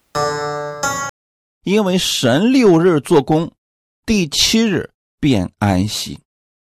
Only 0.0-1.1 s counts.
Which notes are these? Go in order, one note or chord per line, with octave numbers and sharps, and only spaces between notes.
D3
C#4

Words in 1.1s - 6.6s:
因为神六日做工，第七日便安息。